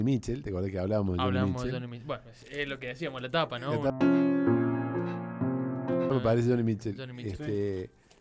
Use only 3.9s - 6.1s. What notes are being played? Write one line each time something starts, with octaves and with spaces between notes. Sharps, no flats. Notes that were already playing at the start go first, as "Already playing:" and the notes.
Already playing: C3
F3 C#4
A#2
F3
C3
F3 C4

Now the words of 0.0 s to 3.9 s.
Mitchell, ¿te acuerdas que hablábamos de Johnny Mitchell? de Johnny Mitchell. Bueno, es, lo que decíamos, la tapa, ¿no? La tapa